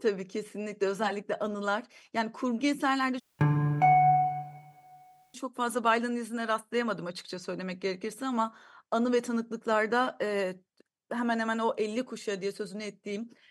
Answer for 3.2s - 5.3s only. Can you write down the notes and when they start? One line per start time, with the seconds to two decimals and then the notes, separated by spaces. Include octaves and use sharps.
3.41 D3
3.82 F#5